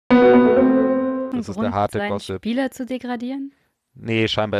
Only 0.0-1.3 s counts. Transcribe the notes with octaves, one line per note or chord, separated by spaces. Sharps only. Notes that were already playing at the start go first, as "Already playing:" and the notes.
B3
F#4
B3
A3
C4